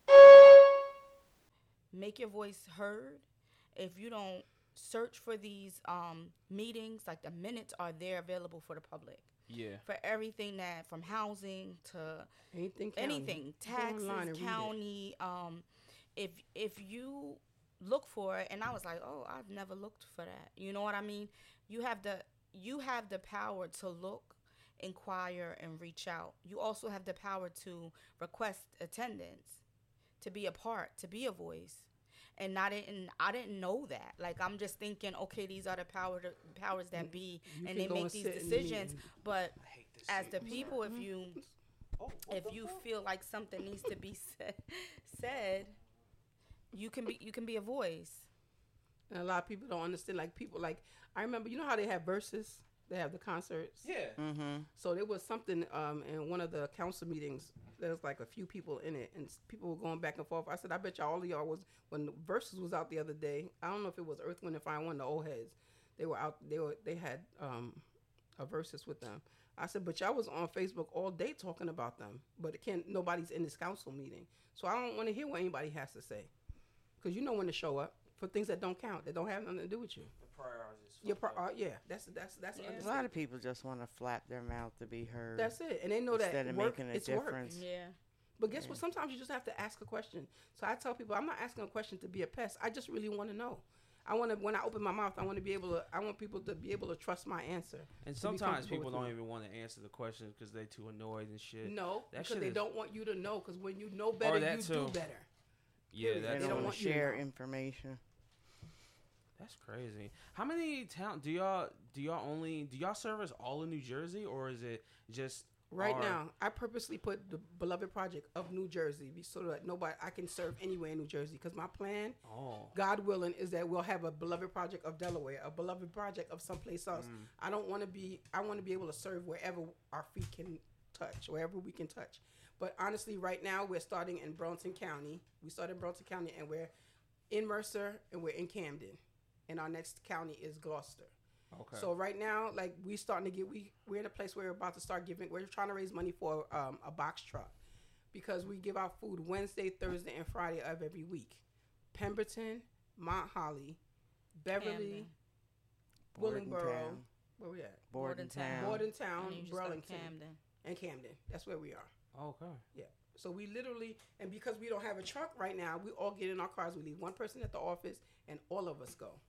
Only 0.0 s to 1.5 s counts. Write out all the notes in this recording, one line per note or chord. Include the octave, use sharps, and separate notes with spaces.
C#5